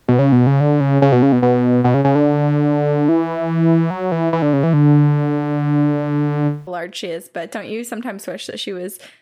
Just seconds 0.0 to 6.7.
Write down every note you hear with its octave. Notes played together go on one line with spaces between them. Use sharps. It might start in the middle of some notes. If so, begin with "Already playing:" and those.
B2
C#3
B2
C#3
D3
C#3
C#3
B2
C#3
B2
B2
B2
C#3
C#3
D3
E3
F#3
E3
E3
D3
C#3
E3
D3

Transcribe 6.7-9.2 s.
large she is, but don't you sometimes wish that she was